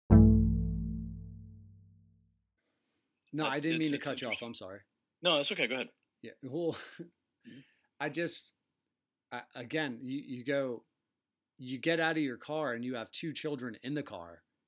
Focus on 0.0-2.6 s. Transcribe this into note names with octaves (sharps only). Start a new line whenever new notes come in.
A#1 G2 E3 A3